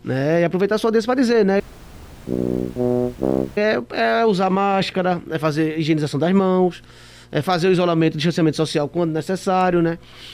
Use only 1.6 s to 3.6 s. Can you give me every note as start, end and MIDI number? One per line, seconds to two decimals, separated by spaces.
2.28 2.66 35
2.76 3.06 47
3.21 3.42 36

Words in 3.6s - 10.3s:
É, é usar máscara, é fazer higienização das mãos, é fazer o isolamento, o distanciamento social quando necessário, né?